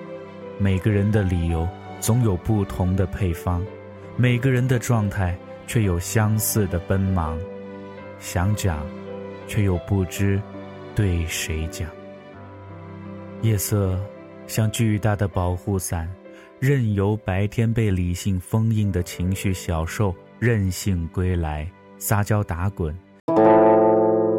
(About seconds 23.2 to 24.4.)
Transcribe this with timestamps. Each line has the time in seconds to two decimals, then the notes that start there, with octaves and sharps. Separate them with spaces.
23.28 E3
23.36 A2
23.45 F3